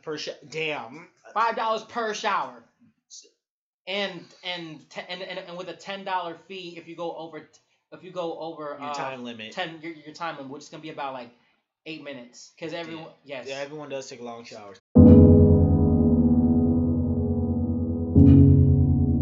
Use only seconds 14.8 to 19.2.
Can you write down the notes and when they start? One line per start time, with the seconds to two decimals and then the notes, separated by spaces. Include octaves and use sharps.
14.95 F#1 E2 D#3 G#3 B3
18.15 F#1 E2 C#3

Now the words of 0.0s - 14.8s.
per Damn. Five dollars per shower. And and, te- and and and with a ten dollar fee if you go over t- if you go over Your uh, time limit. ten your, your time limit, which is gonna be about like eight minutes, because everyone yes. Yeah, everyone does take long showers.